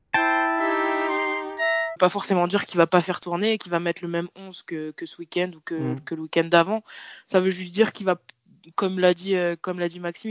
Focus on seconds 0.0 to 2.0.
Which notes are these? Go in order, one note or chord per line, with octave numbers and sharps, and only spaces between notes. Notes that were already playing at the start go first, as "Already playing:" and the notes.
E4 C5 G5 A5
D#4 G4 E5
C6
E5 A#5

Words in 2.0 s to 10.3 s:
pas forcément dire qu'il va pas faire tourner qu'il va mettre le même 11 que, que ce week-end ou que, mm. que le week-end d'avant ça veut juste dire qu'il va comme l'a dit euh, comme l'a dit Maxime